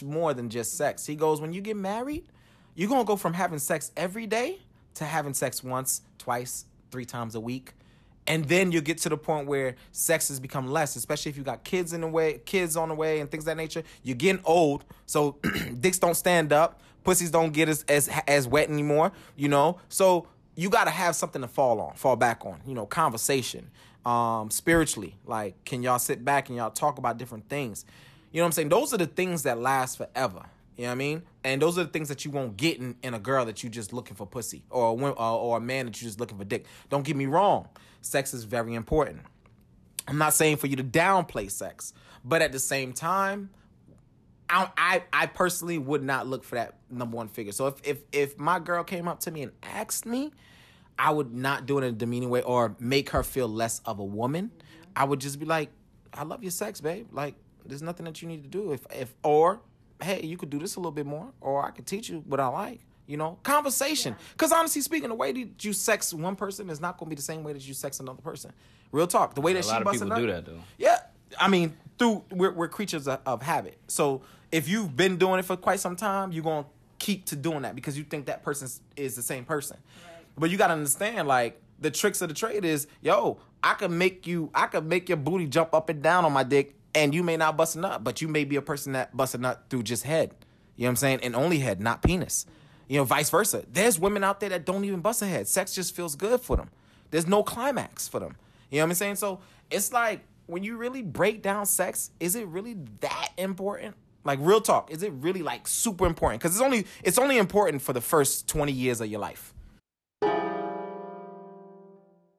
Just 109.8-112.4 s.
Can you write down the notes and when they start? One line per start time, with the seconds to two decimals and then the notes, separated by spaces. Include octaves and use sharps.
110.22 F3 G3 E4 G#4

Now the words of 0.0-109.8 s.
more than just sex. He goes, when you get married, you're gonna go from having sex every day to having sex once, twice, three times a week. And then you get to the point where sex has become less, especially if you got kids in the way, kids on the way, and things that nature. You're getting old, so dicks don't stand up, pussies don't get as as as wet anymore. You know, so you got to have something to fall on, fall back on. You know, conversation, um, spiritually. Like, can y'all sit back and y'all talk about different things? You know what I'm saying? Those are the things that last forever. You know what I mean? And those are the things that you won't get in, in a girl that you just looking for pussy or a, wom- or, or a man that you just looking for dick. Don't get me wrong. Sex is very important. I'm not saying for you to downplay sex, but at the same time, I, I I personally would not look for that number one figure. So if if if my girl came up to me and asked me, I would not do it in a demeaning way or make her feel less of a woman. I would just be like, I love your sex, babe. Like there's nothing that you need to do. If if or hey, you could do this a little bit more, or I could teach you what I like. You know, conversation. Because honestly speaking, the way that you sex one person is not going to be the same way that you sex another person. Real talk. The way that A she lot of people do that though. yeah, I mean, through we're, we're creatures of, of habit. So if you've been doing it for quite some time, you're gonna keep to doing that because you think that person is the same person. But you gotta understand, like the tricks of the trade is, yo, I can make you, I can make your booty jump up and down on my dick, and you may not bust a nut, but you may be a person that busts a nut through just head. You know what I'm saying? And only head, not penis. You know, vice versa. There's women out there that don't even bust a head. Sex just feels good for them. There's no climax for them. You know what I'm saying? So it's like when you really break down sex, is it really that important? Like real talk, is it really like super important? Because it's only it's only important for the first 20 years of your life.